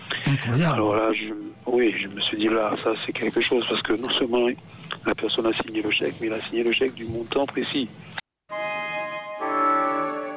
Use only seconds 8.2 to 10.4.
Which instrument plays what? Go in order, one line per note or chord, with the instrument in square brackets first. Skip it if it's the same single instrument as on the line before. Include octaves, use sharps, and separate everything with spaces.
[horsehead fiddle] D#5 G#5 [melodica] C6
[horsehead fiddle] D4 C#5 [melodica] E4 G4 A4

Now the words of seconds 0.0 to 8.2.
Incroyable. Alors là, je, oui, je me suis dit là, ça c'est quelque chose parce que non seulement la personne a signé le chèque, mais il a signé le chèque du montant précis.